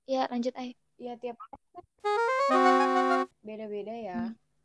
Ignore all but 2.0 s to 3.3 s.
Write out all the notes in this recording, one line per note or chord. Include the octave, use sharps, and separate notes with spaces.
G#4
A#4
C5
C#5
C4 F#4 D#5
F#5
G#5
F#5
F5